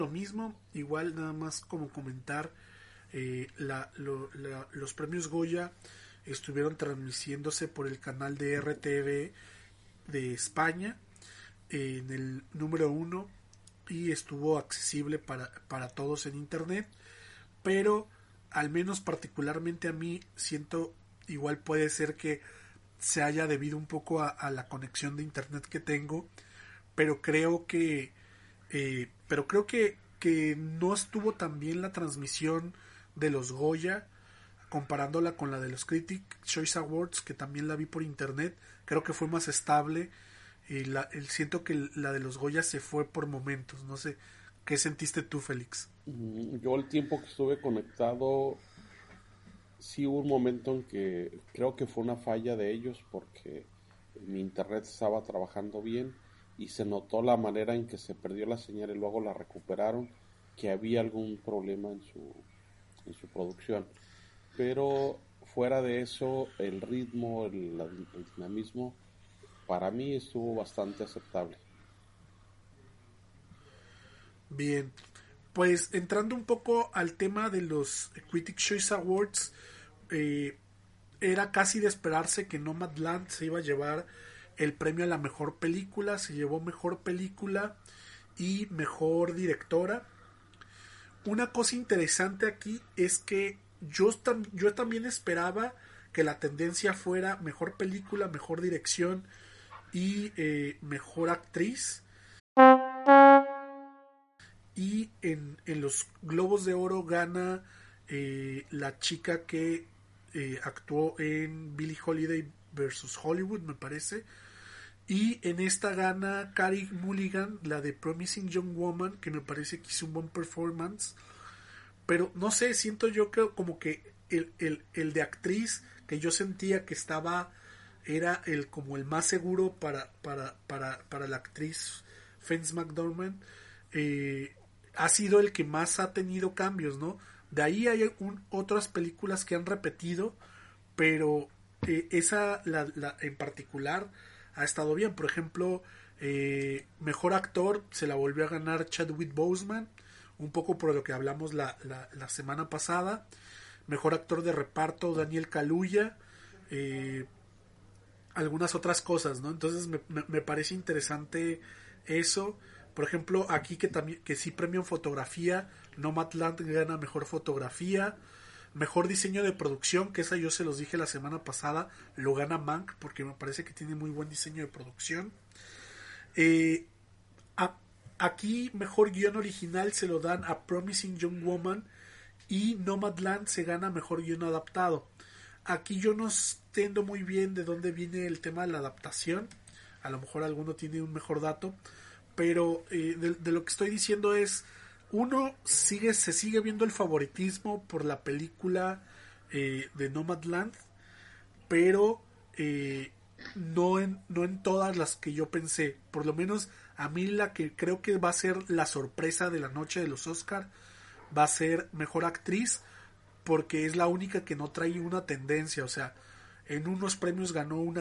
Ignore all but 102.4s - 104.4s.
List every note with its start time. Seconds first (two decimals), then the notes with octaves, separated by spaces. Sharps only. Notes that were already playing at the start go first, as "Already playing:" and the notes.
102.58 C4
103.07 C#4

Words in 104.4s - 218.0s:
Y en, los Globos de Oro gana eh, la chica que eh, actuó en Billie Holiday versus Hollywood, me parece. Y en esta gana Carrie Mulligan, la de Promising Young Woman, que me parece que hizo un buen performance. Pero no sé, siento yo que como que el, el, de actriz que yo sentía que estaba era el como el más seguro para, para, para, para la actriz Fence McDormand eh, ha sido el que más ha tenido cambios, ¿no? De ahí hay otras películas que han repetido, pero eh, esa la, la, en particular ha estado bien. Por ejemplo, eh, mejor actor se la volvió a ganar Chadwick Boseman, un poco por lo que hablamos la, la, semana pasada. Mejor actor de reparto Daniel Kaluuya. Eh, algunas otras cosas, ¿no? Entonces me, me, parece interesante eso. Por ejemplo, aquí que también que sí premio en fotografía, Nomadland gana mejor fotografía. Mejor diseño de producción, que esa yo se los dije la semana pasada, lo gana Mank porque me parece que tiene muy buen diseño de producción. Eh, aquí mejor guion original se lo dan a Promising Young Woman y Nomadland se gana mejor guion adaptado. Aquí yo no entiendo muy bien de dónde viene el tema de la adaptación. A lo mejor alguno tiene un mejor dato. Pero eh, de, lo que estoy diciendo es uno sigue, se sigue viendo el favoritismo por la película eh, de Nomadland, pero eh, no, en, no en todas las que yo pensé. Por lo menos a mí la que creo que va a ser la sorpresa de la noche de los Oscar va a ser mejor actriz, porque es la única que no trae una tendencia. O sea, en unos premios ganó una